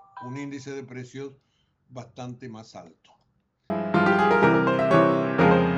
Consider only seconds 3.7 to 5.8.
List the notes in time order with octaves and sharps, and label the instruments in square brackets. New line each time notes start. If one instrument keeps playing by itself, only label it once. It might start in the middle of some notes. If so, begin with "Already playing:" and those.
Already playing: [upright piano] G2 F3 G#3 E4
G2 F3 G#3 F4
G4
G#4
A#4
C3 E3 G3 A#4
A#4
C5
E5
C3 E3 G3 C#5
F2 C#3 F3 G#3 A#4
C5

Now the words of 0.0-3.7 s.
un índice de precios bastante más alto.